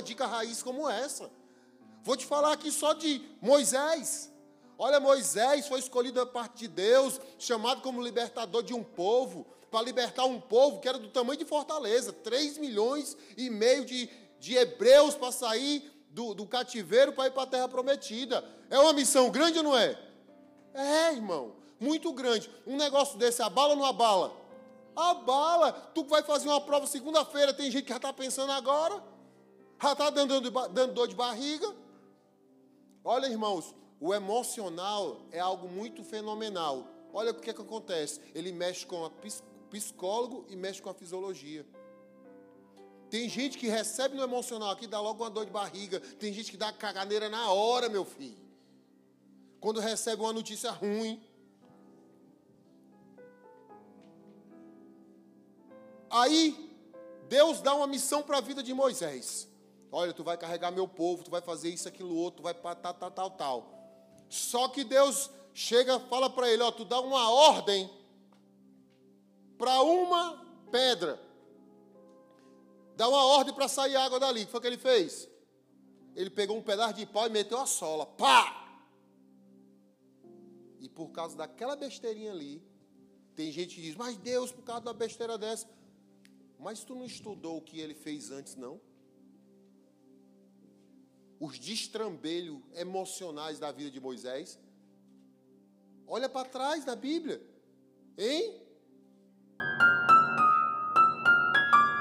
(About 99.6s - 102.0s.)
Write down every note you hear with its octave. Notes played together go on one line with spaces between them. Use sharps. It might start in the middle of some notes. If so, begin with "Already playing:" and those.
Already playing: G6 G#6
F6
E6
D#6
E6
F6
G#6
D6